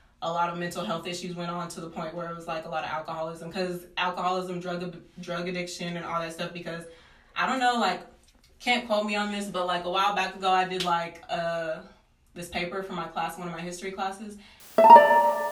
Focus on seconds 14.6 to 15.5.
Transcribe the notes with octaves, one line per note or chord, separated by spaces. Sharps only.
E5
A5
A#5
D5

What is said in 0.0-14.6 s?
a lot of mental health issues went on to the point where it was like a lot of alcoholism, because alcoholism, drug drug addiction, and all that stuff. Because I don't know, like can't quote me on this, but like a while back ago, I did like uh this paper for my class, one of my history classes,